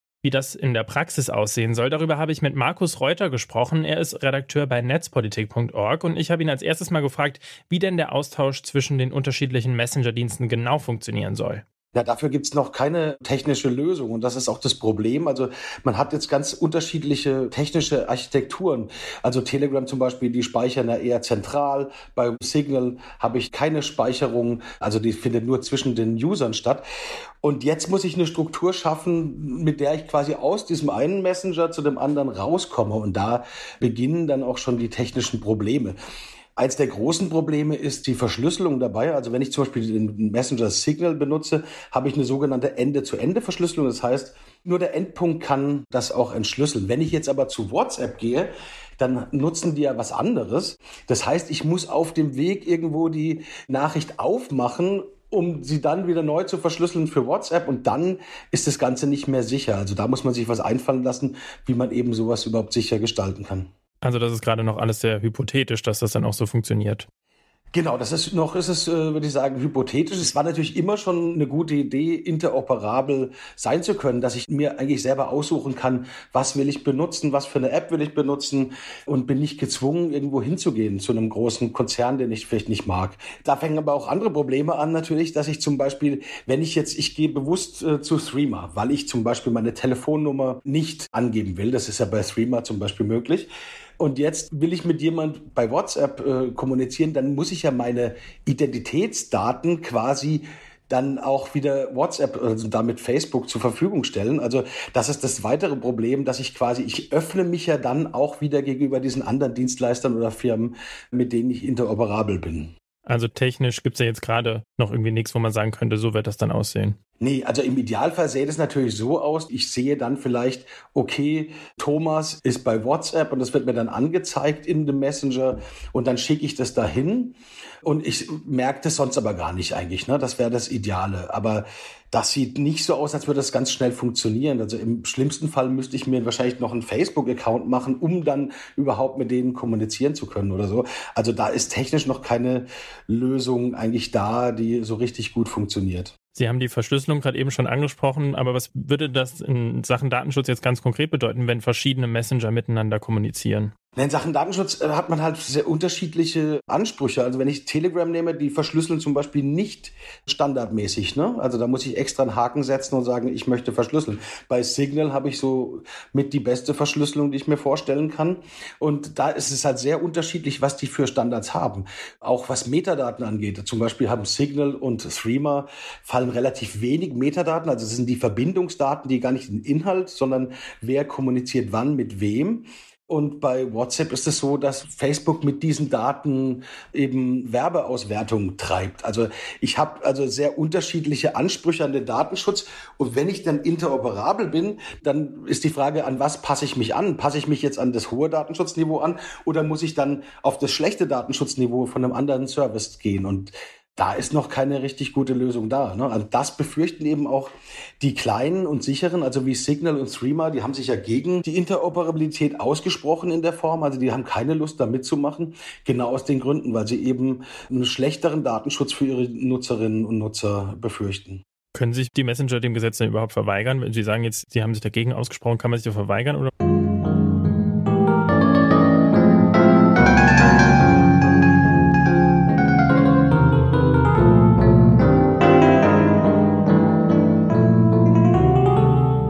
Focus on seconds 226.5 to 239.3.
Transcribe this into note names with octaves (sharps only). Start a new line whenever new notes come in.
F#2 D#3 G#3 F4
F#2 D#3 G#3
A2 E3 G#3
A2 E3 G#3 G4
A#4
G2 E3 A3 C#4 D5
C#5
D5
G2 E3 A3 C#4 D#5
A2 F3 G#3 C4
A2 F3 G#3 C4 E5
C#2 B2 F#3 A#3 F#5
G5
G#5
A5
C#2 B2 F#3 A#3 G#5
G5
F#2 C#3 F3
F#2 C#3 F3 G#5
G#5
D#2 C#3 F3
G#5
D#2 C#3 F3 G5
D#2 C#3 E3 G#3 C#4
F#5
F#5
F5
D#2 C#3 E3 G#3 C#4 C5
C#5
C5
E2 C3 D#3 A#4
A4
E2 C3 D#3 B4
A#4
G#4
C2 A#2 F3 A3 A4
C2 A#2 F3 A3
G2 D#3 G3 C4
G2 D#3 G3 C4 F4
E4
G2 D#3 G#3 D#4
G2 D#3 G#3
G2 E3 A3 D4
G2 E3 A3 D4
A#2 F3 A3 E4
A#2 F3 A3
D#4
E4
F4
D2 C3 D#3 G3 F#4
G4
G#4
D2 C3 D#3 G3 A4